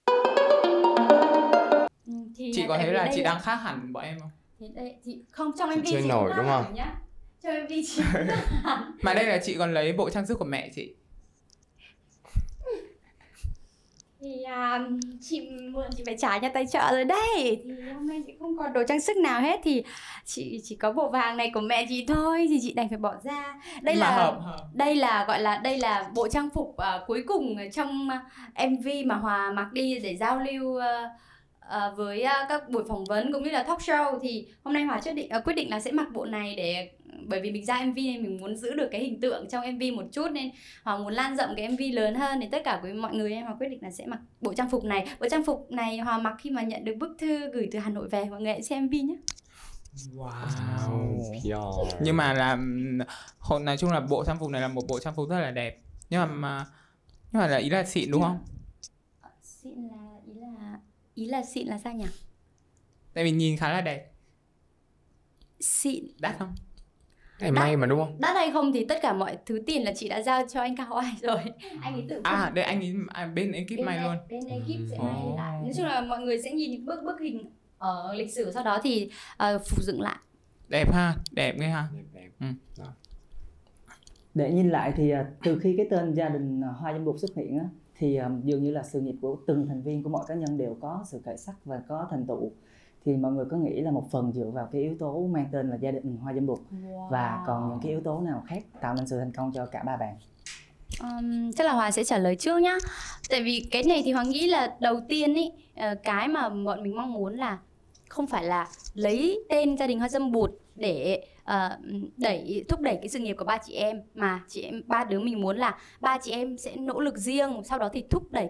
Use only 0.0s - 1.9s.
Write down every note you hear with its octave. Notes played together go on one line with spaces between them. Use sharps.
B4
C5
C#5
D5
F4
A#5
A#3
D4
D#4
D#4
F5
D4